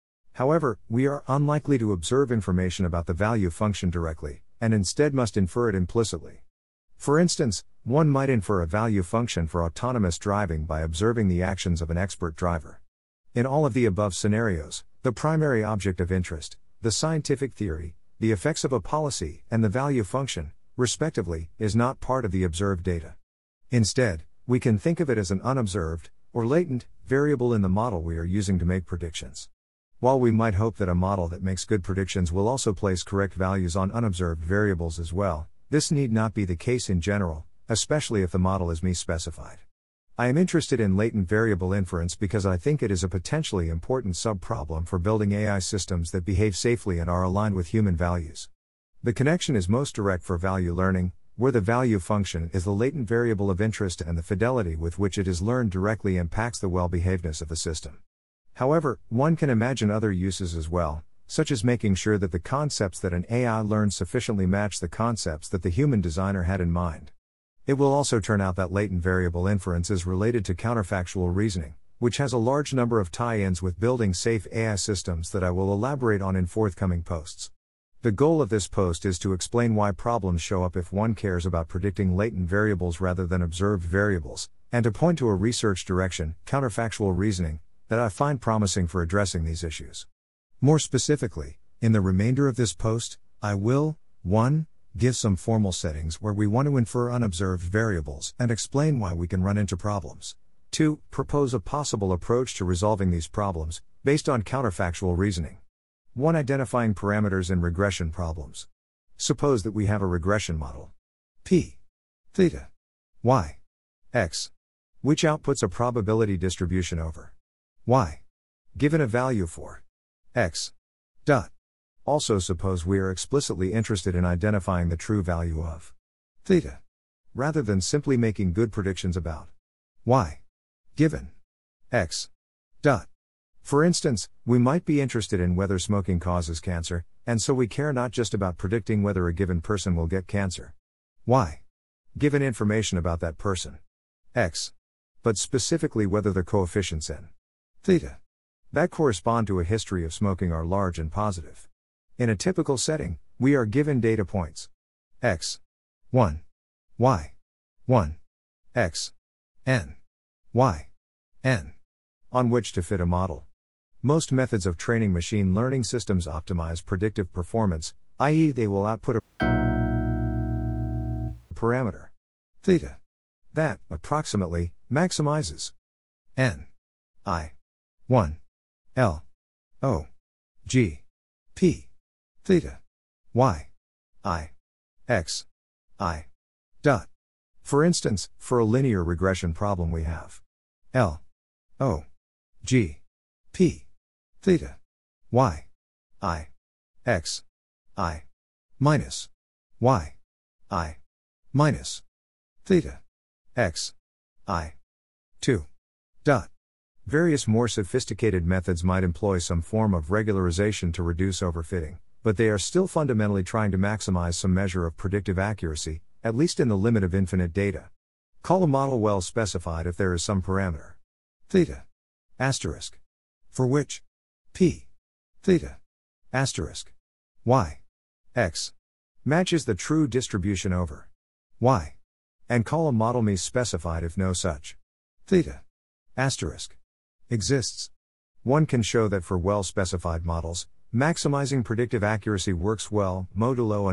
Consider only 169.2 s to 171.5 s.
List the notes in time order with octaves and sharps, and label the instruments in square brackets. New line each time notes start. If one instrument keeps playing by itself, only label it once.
[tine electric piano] B1 A#2 D#4 E5 F#5 G6